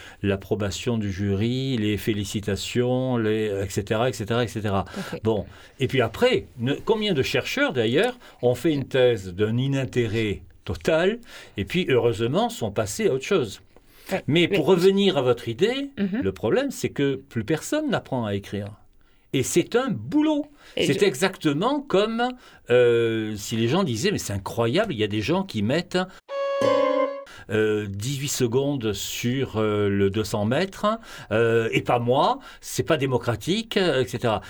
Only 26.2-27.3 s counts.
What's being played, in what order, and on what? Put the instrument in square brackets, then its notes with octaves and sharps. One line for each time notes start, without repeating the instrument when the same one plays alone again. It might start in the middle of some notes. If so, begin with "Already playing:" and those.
[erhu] C#5
[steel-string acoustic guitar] C#4 D4 B4 [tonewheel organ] C5